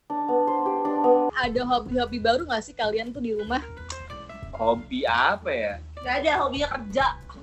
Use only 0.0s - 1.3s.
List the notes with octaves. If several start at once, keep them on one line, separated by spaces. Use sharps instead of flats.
D4
B3
C5
G4
D4
B3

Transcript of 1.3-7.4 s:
ada hobi-hobi baru gak sih kalian tuh di rumah hobi apa ya Gak ada hobinya kerja.